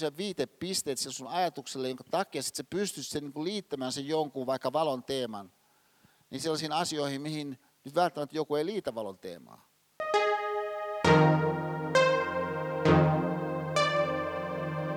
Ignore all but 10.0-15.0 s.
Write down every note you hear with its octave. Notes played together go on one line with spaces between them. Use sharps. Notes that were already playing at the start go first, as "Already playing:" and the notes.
Already playing: D#5
G#4
F2 D#3 A#4
C5
F2 D#3
D5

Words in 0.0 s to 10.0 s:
viitepisteitä sun ajatukselle, jonka takia sit sä pystyisit sen, niin liittämään sen jonkun vaikka valon teeman, niin sellaisiin asioihin, mihin nyt välttämättä joku ei liitä valon teemaa.